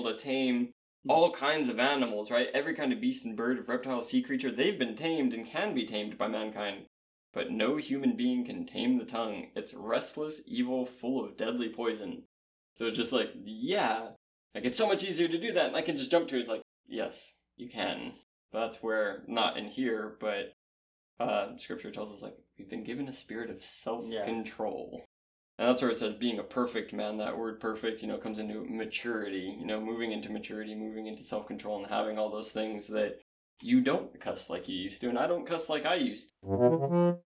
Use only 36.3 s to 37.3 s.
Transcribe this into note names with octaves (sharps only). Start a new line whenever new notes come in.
G2
B2
E3
C#3
F3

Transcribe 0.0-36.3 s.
to tame all kinds of animals, right? Every kind of beast and bird, reptile, sea creature, they've been tamed and can be tamed by mankind. But no human being can tame the tongue. It's restless, evil, full of deadly poison. So it's just like, yeah, like it's so much easier to do that, and I can just jump to it. It's like, yes, you can. That's where, not in here, but uh, scripture tells us like we've been given a spirit of self-control. And that's where it says being a perfect man. That word perfect, you know, comes into maturity, you know, moving into maturity, moving into self control, and having all those things that you don't cuss like you used to, and I don't cuss like I used